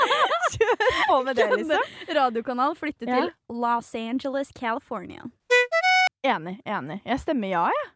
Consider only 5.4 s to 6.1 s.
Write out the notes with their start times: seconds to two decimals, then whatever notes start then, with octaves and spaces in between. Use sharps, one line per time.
5.50 B4
5.72 E5
5.82 F#5